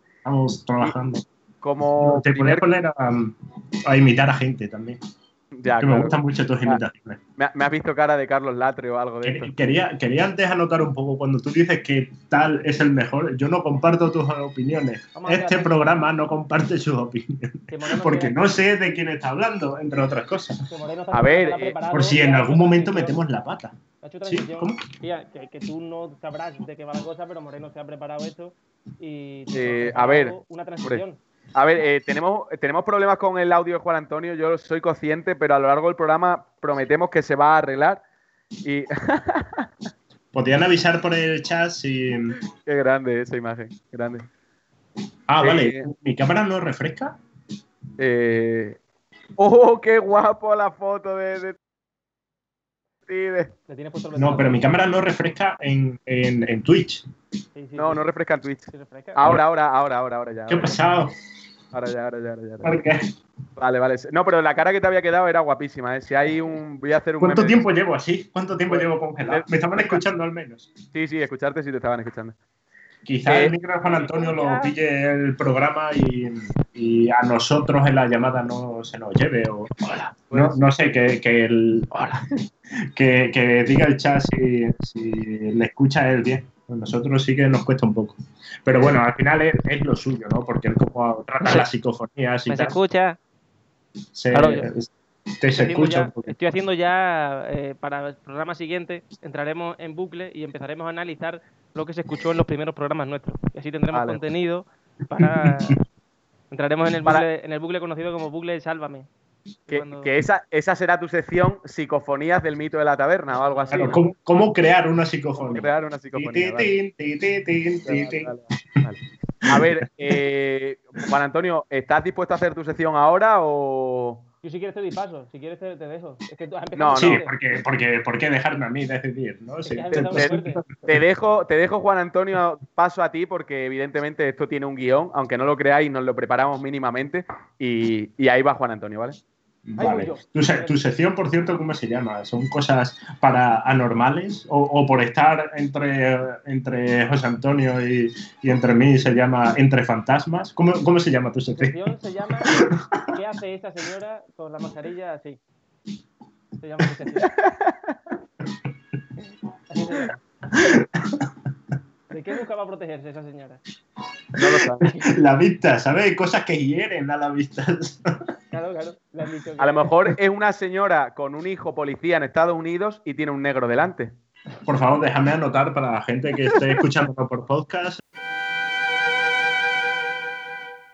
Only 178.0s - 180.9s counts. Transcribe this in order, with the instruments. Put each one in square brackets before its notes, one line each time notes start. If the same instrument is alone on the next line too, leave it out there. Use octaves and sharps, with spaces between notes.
[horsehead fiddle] B4 G5